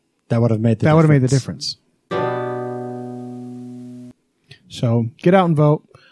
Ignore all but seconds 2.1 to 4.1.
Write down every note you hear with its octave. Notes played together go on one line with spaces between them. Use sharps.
B2 B3 D4 G4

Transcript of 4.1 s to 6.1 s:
difference. So get out and vote,